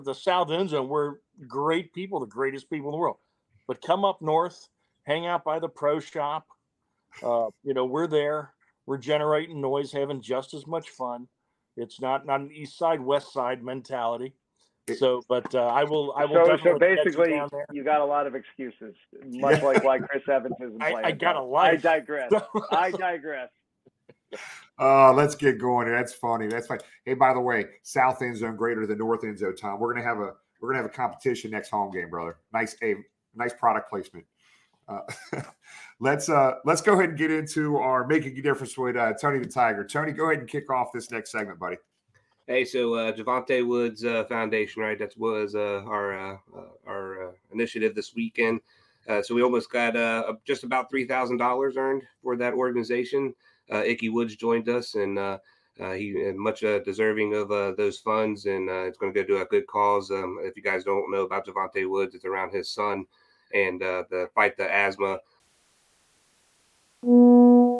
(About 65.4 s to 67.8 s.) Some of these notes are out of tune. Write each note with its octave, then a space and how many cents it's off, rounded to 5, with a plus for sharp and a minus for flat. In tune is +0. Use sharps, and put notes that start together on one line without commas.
B3 -25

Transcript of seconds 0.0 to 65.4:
the south end zone. We're great people, the greatest people in the world. But come up north, hang out by the pro shop. Uh, you know, we're there. We're generating noise, having just as much fun. It's not not an east side, west side mentality. So, but uh, I will. I will. So, so definitely you basically, down there. you got a lot of excuses, much like why Chris Evans isn't I- playing. I got a lot. I digress. I digress. Uh, let's get going. That's funny. That's fine. Hey, by the way, South end zone greater than North end zone. Tom, we're gonna have a we're gonna have a competition next home game, brother. Nice, a nice product placement. Uh, let's uh let's go ahead and get into our making a difference with uh, Tony the Tiger. Tony, go ahead and kick off this next segment, buddy. Hey, so uh, Jovante Woods uh, Foundation, right? That was uh, our uh, uh, our initiative this weekend. So we almost got just about three thousand dollars earned for that organization. Ickey Woods joined us, and he much deserving of those funds, and it's going to go to a good cause. Um, if you guys don't know about Jovante Woods, it's around his son and uh, the fight the asthma